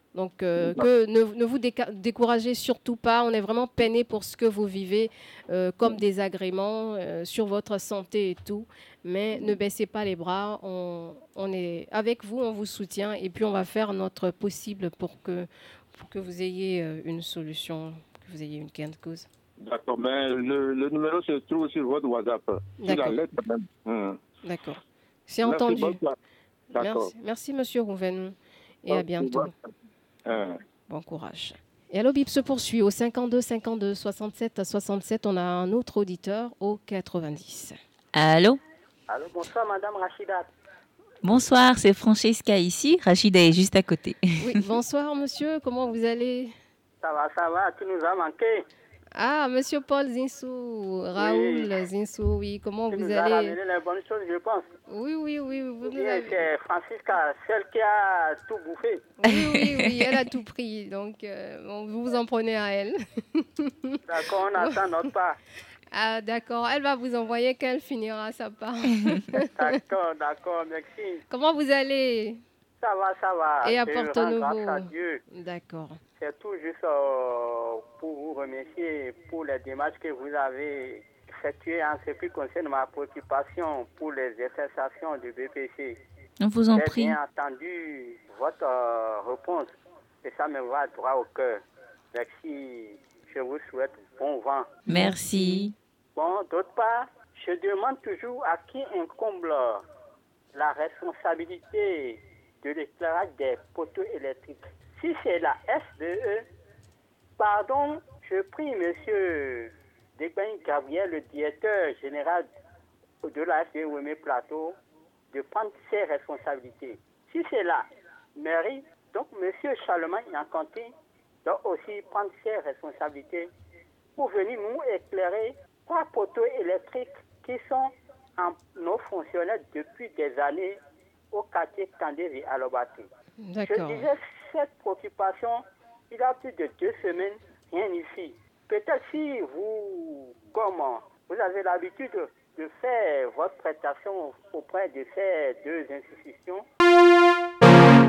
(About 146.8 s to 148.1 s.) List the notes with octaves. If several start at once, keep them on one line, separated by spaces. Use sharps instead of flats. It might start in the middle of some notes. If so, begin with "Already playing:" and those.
Already playing: F4
C#3 F3 A#3